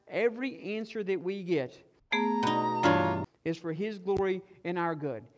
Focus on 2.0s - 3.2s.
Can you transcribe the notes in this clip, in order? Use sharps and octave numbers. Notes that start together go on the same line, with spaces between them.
A3 B3 G#4 A#5
B2 D#4 B5 A#6
G2 E3 D4 F4 C#5